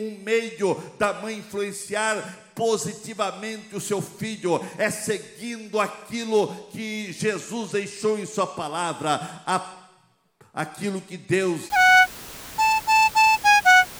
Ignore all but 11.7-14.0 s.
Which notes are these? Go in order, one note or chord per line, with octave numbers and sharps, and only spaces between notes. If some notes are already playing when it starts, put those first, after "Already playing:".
G#5
F#5
A5
A5
A5
G#5
F#5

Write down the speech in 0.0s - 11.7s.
um meio da mãe influenciar positivamente o seu filho, é seguindo aquilo que Jesus deixou em Sua palavra, a aquilo que Deus